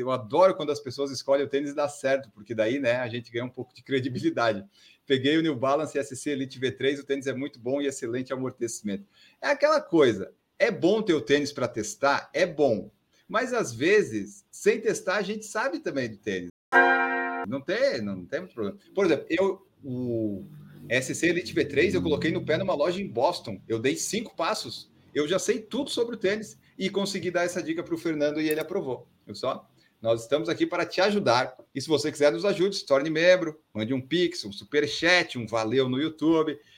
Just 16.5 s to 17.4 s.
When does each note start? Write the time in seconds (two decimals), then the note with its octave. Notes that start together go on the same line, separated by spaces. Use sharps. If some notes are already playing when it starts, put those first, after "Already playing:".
16.72 C4 F4 A#4 G5